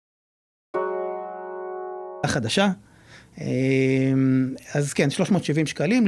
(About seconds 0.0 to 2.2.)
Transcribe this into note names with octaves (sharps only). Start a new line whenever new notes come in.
F#3 G#3 F#4